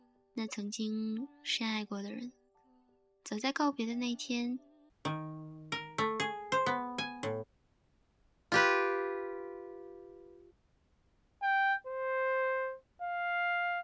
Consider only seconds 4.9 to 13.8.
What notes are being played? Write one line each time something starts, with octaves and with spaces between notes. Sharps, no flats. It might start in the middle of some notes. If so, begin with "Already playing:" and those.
D#3
A#4
A3
G#4
C5
B3
G#5
A2
F4 G4 B4
G5
C5
F5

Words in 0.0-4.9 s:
那曾经深爱过的人，早在告别的那天，